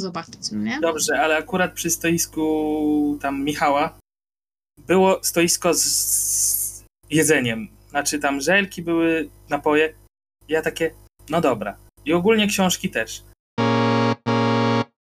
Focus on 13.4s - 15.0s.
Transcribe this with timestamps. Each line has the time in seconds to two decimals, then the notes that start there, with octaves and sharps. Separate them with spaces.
13.58 A#2 A#3 C#4 G#4
14.26 A#2 A#3 C#4 G#4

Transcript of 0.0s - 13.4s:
zobaczyć, no nie? Dobrze, ale akurat przy stoisku tam Michała było stoisko z jedzeniem. Znaczy tam żelki były, napoje. Ja takie, no dobra. I ogólnie książki też.